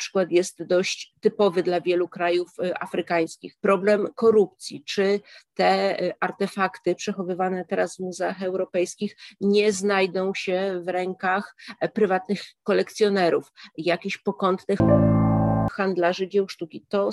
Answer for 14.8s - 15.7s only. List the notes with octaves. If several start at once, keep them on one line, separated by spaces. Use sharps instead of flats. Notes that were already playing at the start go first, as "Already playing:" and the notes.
Already playing: A1 A2 C5
D5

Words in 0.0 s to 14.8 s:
przykład jest dość typowy dla wielu krajów y, afrykańskich, problem korupcji, czy te y, artefakty przechowywane teraz w muzeach europejskich nie znajdą się w rękach e, prywatnych kolekcjonerów, jakichś pokątnych